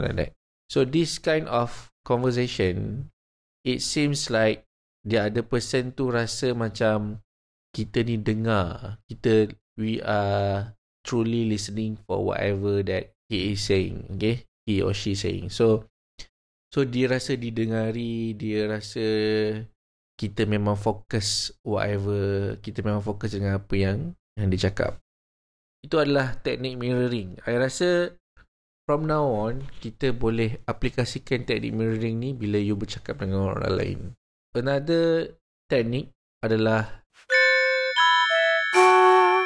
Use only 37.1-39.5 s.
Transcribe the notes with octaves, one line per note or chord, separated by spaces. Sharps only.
C5 F#6 A6 C#7
B5 E6 G#6 G7
E5
F#4 A5 D7